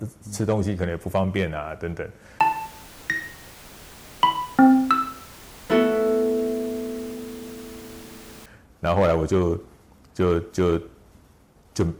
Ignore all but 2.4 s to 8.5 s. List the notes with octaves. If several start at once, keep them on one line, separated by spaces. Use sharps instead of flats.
A5
A#6
B5
C4
E6
A3 B3 E4 F#4 A4